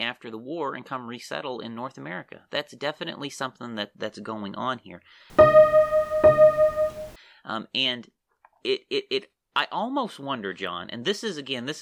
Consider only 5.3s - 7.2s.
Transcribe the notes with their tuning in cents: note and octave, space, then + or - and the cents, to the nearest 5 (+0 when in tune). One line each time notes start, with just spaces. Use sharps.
D#5 -10
D#5 -15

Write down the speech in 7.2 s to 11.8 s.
um, and it, it it I almost wonder, John, and this is again this